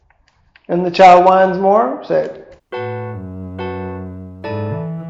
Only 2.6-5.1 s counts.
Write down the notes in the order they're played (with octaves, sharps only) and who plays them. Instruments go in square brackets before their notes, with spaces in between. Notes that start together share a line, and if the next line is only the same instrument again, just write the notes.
[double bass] A2 [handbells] F#4 B4 F#5 A5
[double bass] F#2
[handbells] F#4 B4 F#5 A5
[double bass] G#2 [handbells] E4 A4 D5 A5
[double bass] E3